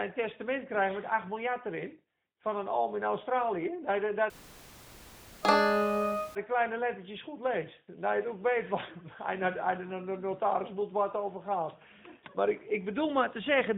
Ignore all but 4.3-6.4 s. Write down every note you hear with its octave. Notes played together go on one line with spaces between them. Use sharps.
G#3 D4 G#4 D#5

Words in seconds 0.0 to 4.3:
een testament krijgen met 8 miljard erin. Van een oom in Australië. Dat je, dat